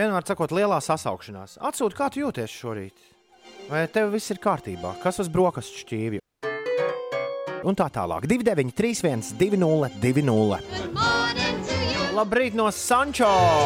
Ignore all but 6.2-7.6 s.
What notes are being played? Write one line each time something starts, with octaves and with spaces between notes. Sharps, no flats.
C3 A4
B4
D#3 F#3 C#5
C5
C3 C#5
D#3 F#3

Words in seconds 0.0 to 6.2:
Vienmēr sakot, lielā sasaukšanās. Atsūti, kā tu jūties šorīt? Vai tev viss ir kārtībā? Kas uz brokastu šķīvi?